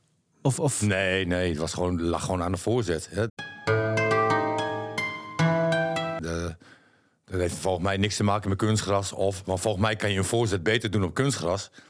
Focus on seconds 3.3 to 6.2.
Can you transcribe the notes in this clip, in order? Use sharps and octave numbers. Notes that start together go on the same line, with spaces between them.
G#5
A2
C5
G4
D#4
G#5
C6
E3
G5
E5